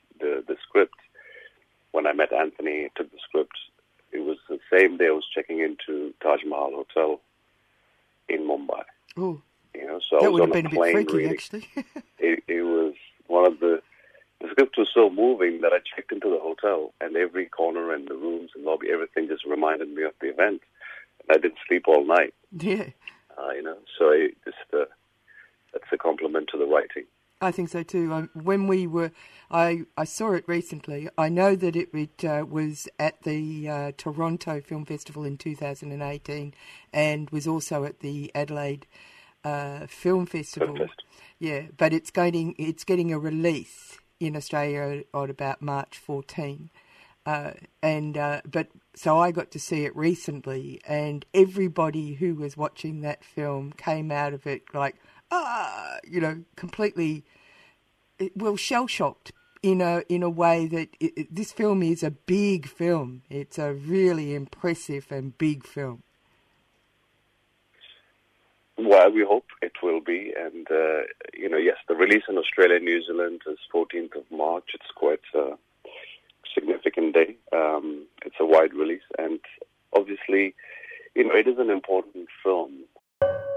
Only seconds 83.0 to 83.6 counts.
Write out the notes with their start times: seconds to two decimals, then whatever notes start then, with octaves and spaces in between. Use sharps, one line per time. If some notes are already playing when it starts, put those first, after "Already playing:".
83.22 C#5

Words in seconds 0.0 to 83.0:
the, the script. When I met Anthony, took the script. It was the same day I was checking into Taj Mahal Hotel in Mumbai. Oh, You know, so I that was would on have been a plane freaky, reading. actually. It, it was one of the the script was so moving that I checked into the hotel and every corner and the rooms and lobby, everything just reminded me of the event. And I didn't sleep all night. yeah, Uh, you know, so it just uh, that's a compliment to the writing. I think so too. Um, when we were, I I saw it recently. I know that it, it uh, was at the uh, Toronto Film Festival in 2018, and was also at the Adelaide uh, Film Festival. Fest. Yeah, but it's getting it's getting a release in Australia on about March 14. Uh, and uh, but so I got to see it recently, and everybody who was watching that film came out of it like ah, you know, completely well shell shocked in a in a way that it- this film is a big film. It's a really impressive and big film. Well, we hope it will be, and uh, you know, yes, the release in Australia and New Zealand is 14th of March. It's quite a significant day. Um, it's a wide release, and obviously, you know, it is an important film